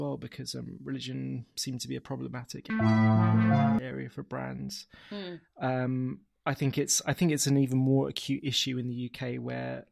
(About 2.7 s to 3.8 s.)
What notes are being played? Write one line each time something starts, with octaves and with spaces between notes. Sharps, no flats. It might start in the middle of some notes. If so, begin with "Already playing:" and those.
Already playing: A3
A2 E5
A2
F3
A3
C#3 F5